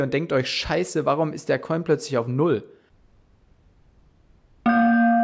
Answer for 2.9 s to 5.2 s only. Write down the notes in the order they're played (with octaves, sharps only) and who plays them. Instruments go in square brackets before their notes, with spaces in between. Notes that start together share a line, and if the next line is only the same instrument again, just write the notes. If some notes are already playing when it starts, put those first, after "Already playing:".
[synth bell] A#3 G6 [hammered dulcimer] D5 F5